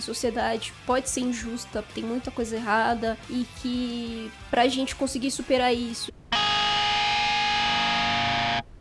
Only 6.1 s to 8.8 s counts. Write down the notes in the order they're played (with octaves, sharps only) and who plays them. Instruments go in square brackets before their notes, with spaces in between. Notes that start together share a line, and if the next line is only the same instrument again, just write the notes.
[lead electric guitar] A#3 G#4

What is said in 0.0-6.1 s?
sociedade pode ser injusta, tem muita coisa errada, e que pra gente conseguir superar isso,